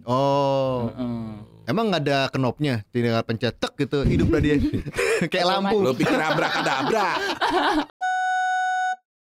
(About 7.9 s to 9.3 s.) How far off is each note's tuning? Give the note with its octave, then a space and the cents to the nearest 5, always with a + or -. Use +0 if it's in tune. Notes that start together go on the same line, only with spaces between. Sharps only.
F#5 +5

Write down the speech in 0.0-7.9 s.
Oh. Heeh. Emang nggak ada knopnya, tinggal pencet tek gitu, hidup dia. Kayak lampu. Lo pikir abrakadabra.